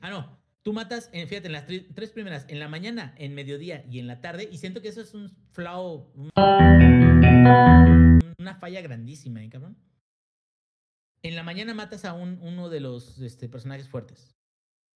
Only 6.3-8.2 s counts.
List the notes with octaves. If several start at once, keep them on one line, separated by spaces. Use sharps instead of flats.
G3
E2
B2
E2
B2
B3
E2
E2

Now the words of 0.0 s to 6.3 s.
Ah, no. Tú matas, en, fíjate, en las tres primeras, en la mañana, en mediodía y en la tarde. Y siento que eso es un flau,